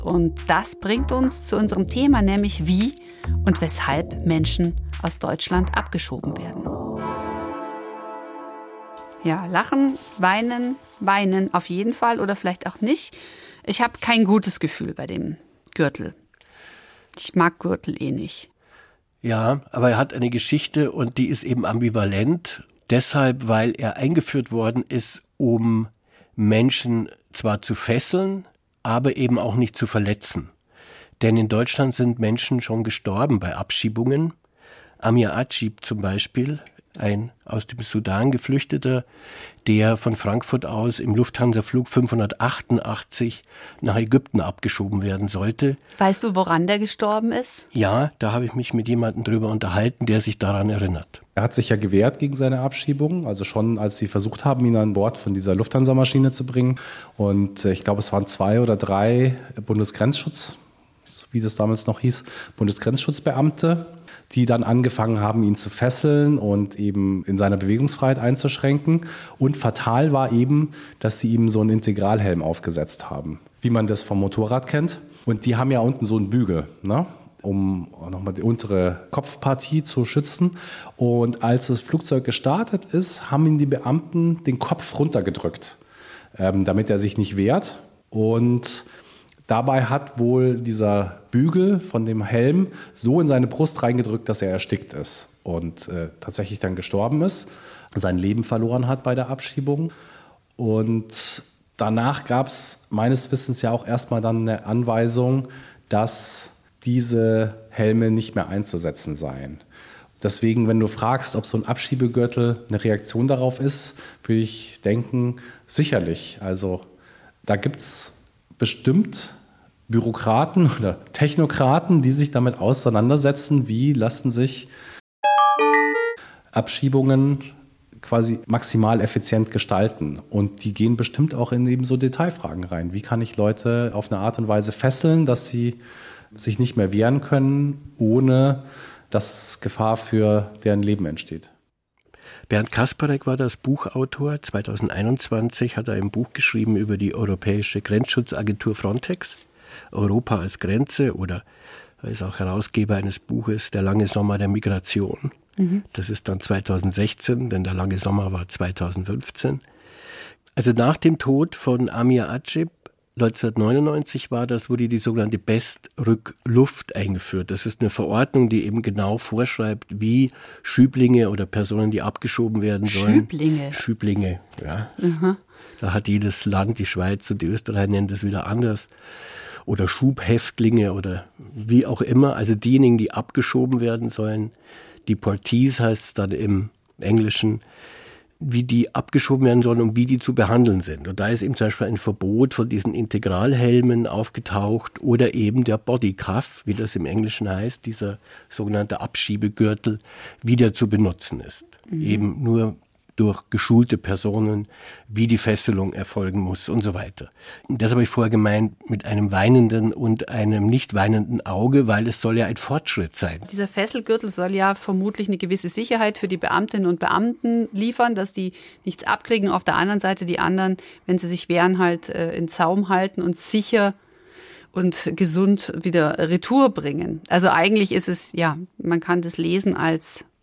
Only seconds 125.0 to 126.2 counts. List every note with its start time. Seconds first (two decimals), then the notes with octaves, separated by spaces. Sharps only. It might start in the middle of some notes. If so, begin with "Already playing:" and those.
125.24 D5 G#5
125.38 D6
125.59 D4 A4 A5
125.73 A#6 B6
125.94 A#4